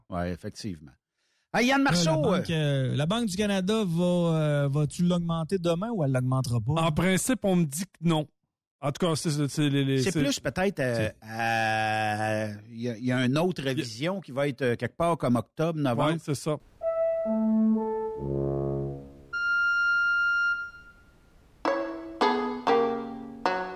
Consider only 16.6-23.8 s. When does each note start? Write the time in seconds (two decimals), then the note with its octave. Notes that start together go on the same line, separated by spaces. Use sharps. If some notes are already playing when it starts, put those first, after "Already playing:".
16.82 E5
17.26 A3
17.76 A4
18.18 C#2
19.33 F6
21.65 E4 C#5
22.21 B3 G#4 A4
22.67 C#3 A#3 G4
23.46 F#3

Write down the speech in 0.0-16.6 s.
Oui, effectivement. Ah, Yann Là, Marceau, la, euh, banque, euh, la Banque du Canada va, euh, va-tu l'augmenter demain ou elle l'augmentera pas? En principe, on me dit que non. En tout cas, c'est plus peut-être euh, à- il y, a- il y a une autre révision qui va être euh, quelque part comme octobre, novembre. Ouais, c'est ça.